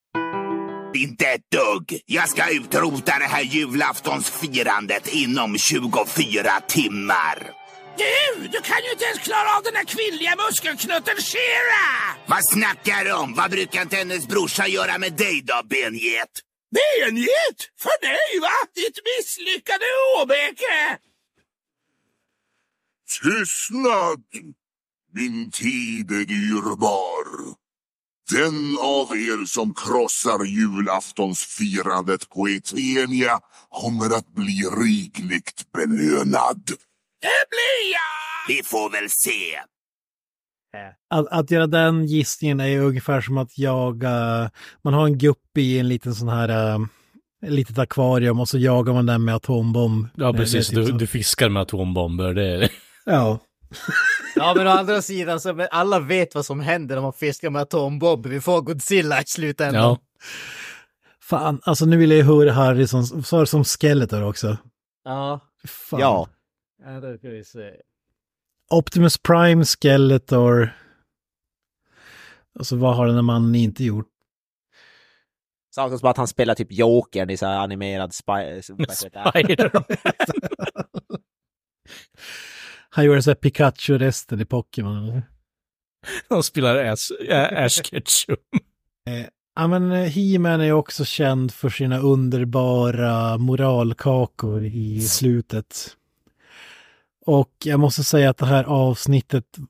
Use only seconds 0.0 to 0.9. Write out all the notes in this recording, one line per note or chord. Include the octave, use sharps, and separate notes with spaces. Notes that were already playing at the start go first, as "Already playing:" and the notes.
E3 B4
G3
E3
E4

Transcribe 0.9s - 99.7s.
inte ett dugg. Jag ska utrota det här julaftonsfirandet inom 24 timmar. Du, du kan ju inte ens klara av den här kvinnliga muskelknutten Shera! Vad snackar du om? Vad brukar inte hennes brorsa göra med dig då, benget? Benget! För dig va? Ditt misslyckade åbäke! Tystnad! Min tid är dyrbar. Den av er som krossar julaftonsfirandet på Etenia kommer att bli rikligt belönad. Det blir jag! Vi får väl se. Att, att göra den gissningen är ju ungefär som att jaga, man har en guppy i en liten sån här, uh, litet akvarium och så jagar man den med atombomb. Ja, Eh, precis. är typ Du, så. du fiskar med atombomber. Det är... Ja. Ja, men å andra sidan så alla vet vad som händer när man fiskar med atombomber. Vi får Godzilla i slutändan. Ja. Fan, alltså nu vill jag ju höra Harrison, sa du som Skeletor också? Ja. Fan. Ja. Ja, då ska vi se. Optimus Prime, Skeletor. Och så vad har den här mannen inte gjort? Saken som att han spelar typ Jokern i så här animerad det? Spider. Han gjorde så Pikachu-resten i Pokémon. Han spelar Ash, Ä- Ash Ketchum. Ja men eh, He-Man är också känd för sina underbara moralkakor i slutet. Och jag måste säga att det här avsnittet,